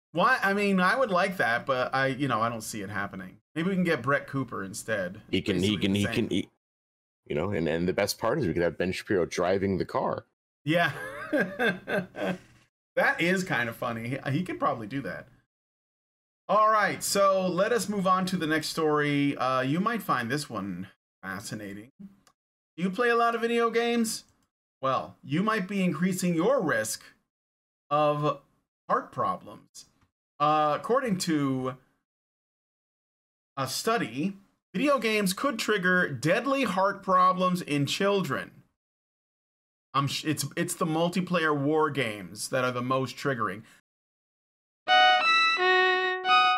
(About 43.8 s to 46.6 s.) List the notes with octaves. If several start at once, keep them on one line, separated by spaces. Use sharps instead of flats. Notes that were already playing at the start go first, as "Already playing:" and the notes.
D#5 F#5
E6 B6
F#4 A#6
F#5 D#6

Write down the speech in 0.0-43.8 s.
Why? I mean, I would like that, but I, you know, I don't see it happening. Maybe we can get Brett Cooper instead. He can, he can, he can eat. You know, and, and the best part is we could have Ben Shapiro driving the car. Yeah. that is kind of funny. He, he could probably do that. All right, so let us move on to the next story. Uh, you might find this one fascinating. Do you play a lot of video games? Well, you might be increasing your risk of heart problems. Uh, according to a study, video games could trigger deadly heart problems in children. It's it's the multiplayer war games that are the most triggering.